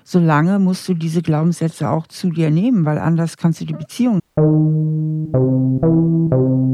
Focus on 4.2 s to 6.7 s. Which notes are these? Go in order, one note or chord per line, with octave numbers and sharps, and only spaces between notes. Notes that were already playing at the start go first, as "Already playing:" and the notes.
D#3
C3
E3
C3